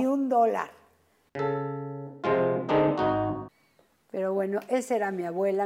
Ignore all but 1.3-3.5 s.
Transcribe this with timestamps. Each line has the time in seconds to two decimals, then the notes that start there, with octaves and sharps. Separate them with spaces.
1.35 C#3 A4
2.24 C3 F3 G#3 F4
2.69 D3 D#3 G#3 C4 D4 D#4
2.98 G#1 D#4 F#4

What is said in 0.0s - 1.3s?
ni un dólar.